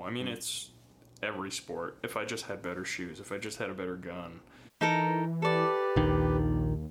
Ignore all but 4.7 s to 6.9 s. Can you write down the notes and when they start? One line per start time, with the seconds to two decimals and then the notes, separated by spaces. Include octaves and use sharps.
4.81 E3 D#4 A4 A#4
5.42 G4 A4 B4 D5
5.96 A#1 D#2 D#3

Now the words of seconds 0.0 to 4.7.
I mean, it's every sport. If I just had better shoes, if I just had a better gun,